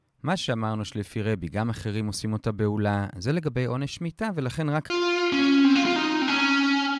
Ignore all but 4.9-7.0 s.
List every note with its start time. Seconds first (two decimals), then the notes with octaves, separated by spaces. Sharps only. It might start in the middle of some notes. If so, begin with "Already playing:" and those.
Already playing: F4
5.33 C#4
5.64 C4
5.75 F4
5.86 F4
5.96 D#4
6.22 C4
6.28 C#4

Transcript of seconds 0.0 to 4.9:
מה שאמרנו שלפי רבי גם אחרים עושים אותה בעולה, זה לגבי עונש מיתה, ולכן רק